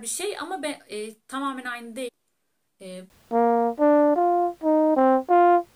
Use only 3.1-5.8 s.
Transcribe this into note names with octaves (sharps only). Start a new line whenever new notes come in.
A#3
D4
F4
D#4
C4
F4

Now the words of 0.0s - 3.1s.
bir şey ama be, e, tamamen aynı değil. E,